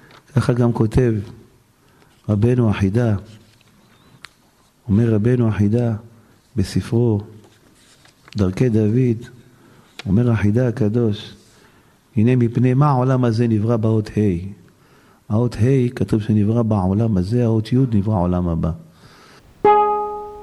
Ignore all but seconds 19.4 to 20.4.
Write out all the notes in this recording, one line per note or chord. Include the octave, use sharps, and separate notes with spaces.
G#4